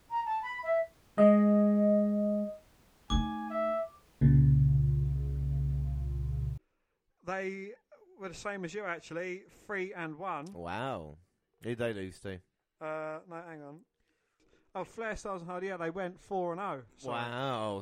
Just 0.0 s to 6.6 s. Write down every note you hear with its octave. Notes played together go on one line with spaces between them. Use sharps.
A#5
A5
B5
E5
G#3 D#5
A3 D#4 G#5 D6
E5
C2 A#2 C#3